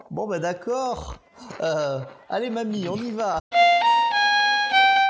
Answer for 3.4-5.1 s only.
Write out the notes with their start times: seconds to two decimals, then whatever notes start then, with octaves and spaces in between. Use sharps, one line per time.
3.54 F5
3.83 A#5
4.13 G#5
4.73 G5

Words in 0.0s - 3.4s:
Bon bah d'accord. Euh, allez mamie, on y va.